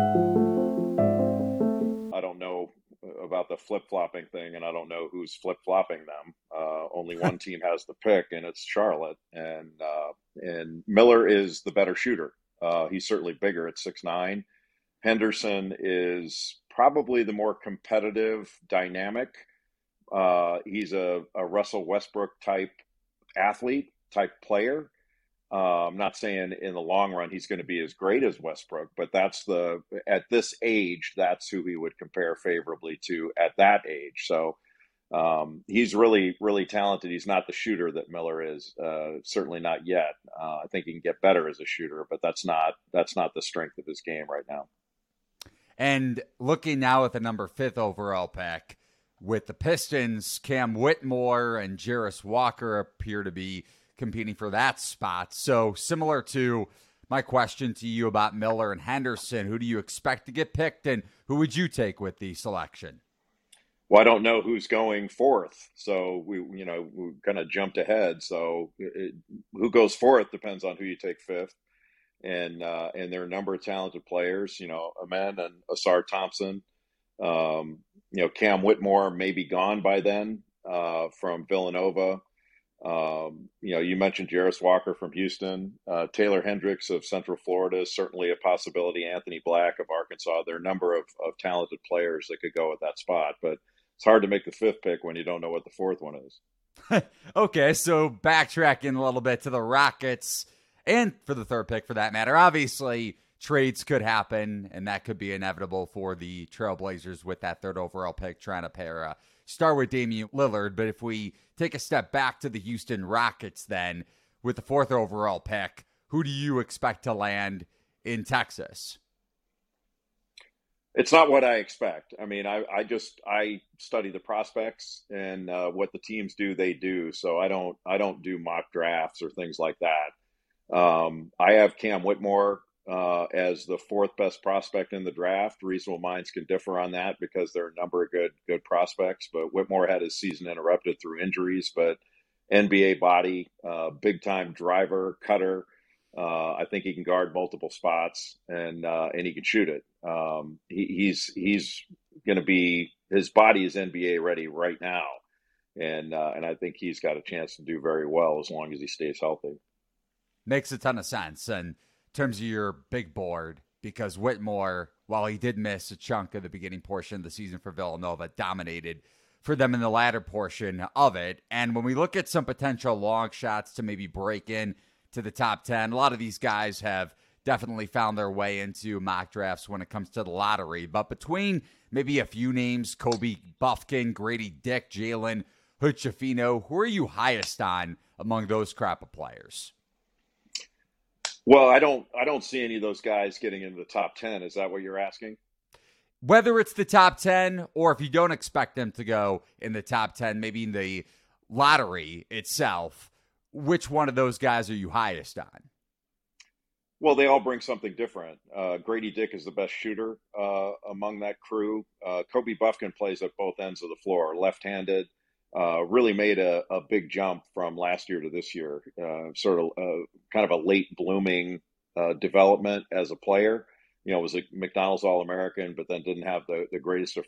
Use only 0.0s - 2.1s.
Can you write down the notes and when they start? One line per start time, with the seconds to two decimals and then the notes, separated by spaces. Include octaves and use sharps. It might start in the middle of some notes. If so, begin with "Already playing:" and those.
Already playing: G#2 E5 F#5
0.15 F3
0.36 A3
0.57 C4
0.77 F3
0.98 G#2 D5 E5
1.19 C4
1.40 C4
1.60 A3
1.81 A3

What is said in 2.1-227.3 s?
I don't know about the flip flopping thing, and I don't know who's flip flopping them. Uh, only one team has the pick, and it's Charlotte. And uh, and Miller is the better shooter. Uh, he's certainly bigger at six nine. Henderson is probably the more competitive, dynamic. Uh, he's a, a Russell Westbrook type athlete, type player. Uh, I'm not saying in the long run he's going to be as great as Westbrook, but that's the at this age that's who he would compare favorably to at that age. So um, he's really, really talented. He's not the shooter that Miller is. Uh, certainly not yet. Uh, I think he can get better as a shooter, but that's not that's not the strength of his game right now. And looking now at the number fifth overall pick with the Pistons, Cam Whitmore and Jarace Walker appear to be competing for that spot. So similar to my question to you about Miller and Henderson, who do you expect to get picked, and who would you take with the selection? well, I don't know who's going fourth. So we, you know, we kind of jumped ahead. So it, who goes fourth depends on who you take fifth. And, uh, and there are a number of talented players, you know, Amen and Ausar Thompson. Um, you know, Cam Whitmore may be gone by then uh, from Villanova. Um, you know, you mentioned Jarace Walker from Houston. Uh, Taylor Hendricks of Central Florida is certainly a possibility. Anthony Black of Arkansas. There are a number of, of talented players that could go at that spot. But it's hard to make the fifth pick when you don't know what the fourth one is. okay, so backtracking a little bit to the Rockets and for the third pick for that matter. Obviously, trades could happen, and that could be inevitable for the Trailblazers with that third overall pick trying to pair a star with Damian Lillard. But if we take a step back to the Houston Rockets, then with the fourth overall pick, who do you expect to land in Texas? It's not what I expect. I mean, I, I just I study the prospects and uh, what the teams do, they do. So I don't I don't do mock drafts or things like that. Um, I have Cam Whitmore uh, as the fourth best prospect in the draft. Reasonable minds can differ on that because there are a number of good good prospects. But Whitmore had his season interrupted through injuries, but NBA body, uh, big time driver, cutter. Uh, I think he can guard multiple spots and uh, and he can shoot it. Um, he, he's he's going to be his body is NBA ready right now, and uh, and I think he's got a chance to do very well as long as he stays healthy. Makes a ton of sense. And terms of your big board, because Whitmore, while he did miss a chunk of the beginning portion of the season for Villanova, dominated for them in the latter portion of it. And when we look at some potential long shots to maybe break in to the top 10. A lot of these guys have definitely found their way into mock drafts when it comes to the lottery. But between maybe a few names, Kobe Bufkin, Grady Dick, Jalen Hood-Schifino, who are you highest on among those crop of players? Well, I don't I don't see any of those guys getting into the top 10. Is that what you're asking? Whether it's the top 10 or if you don't expect them to go in the top 10, maybe in the lottery itself, which one of those guys are you highest on? Well, they all bring something different. Uh, Grady Dick is the best shooter uh, among that crew. Uh, Kobe Bufkin plays at both ends of the floor, left handed. Uh, really made a, a, big jump from last year to this year. Uh, sort of uh, kind of a late blooming development as a player. You know, was a McDonald's All American, but then didn't have the, the greatest of